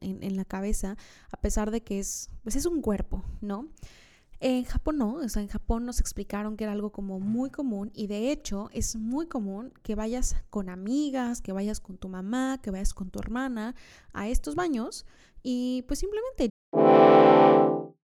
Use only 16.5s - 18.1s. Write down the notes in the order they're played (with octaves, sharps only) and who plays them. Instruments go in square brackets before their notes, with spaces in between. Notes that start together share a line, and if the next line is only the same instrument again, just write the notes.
[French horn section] D3 E3 A3 C4 G4